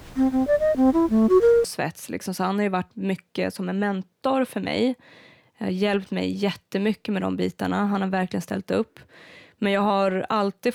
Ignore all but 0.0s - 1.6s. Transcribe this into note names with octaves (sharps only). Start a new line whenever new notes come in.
C4
C4
D5
D#5
C4
E4
A3
F#4
A#4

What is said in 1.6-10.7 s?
svets, liksom. så han har ju varit mycket som en mentor för mig. Har hjälpt mig jättemycket med de bitarna. Han har verkligen ställt upp. Men jag har alltid